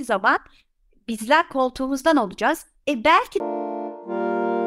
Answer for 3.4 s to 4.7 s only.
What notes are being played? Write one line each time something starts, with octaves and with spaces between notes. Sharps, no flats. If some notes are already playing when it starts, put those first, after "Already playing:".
Already playing: A3 D4 F4 A#4
G3 A#3 F4 A#4 F5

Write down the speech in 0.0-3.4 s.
zaman bizler koltuğumuzdan olacağız. E belki